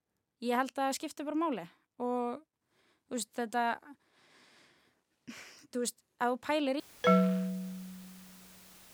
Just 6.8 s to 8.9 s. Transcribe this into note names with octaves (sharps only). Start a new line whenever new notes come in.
F#3 B4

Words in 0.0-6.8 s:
ég held að skipti bara máli og veist þetta þú veist að þú pælir